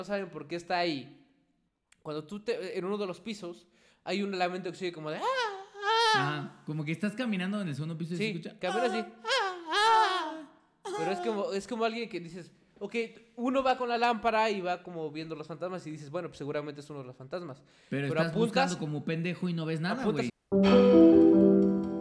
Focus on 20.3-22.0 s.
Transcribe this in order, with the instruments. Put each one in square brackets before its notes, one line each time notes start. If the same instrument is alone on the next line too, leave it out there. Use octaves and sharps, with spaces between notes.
[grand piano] G3
B3
E4
G4
G3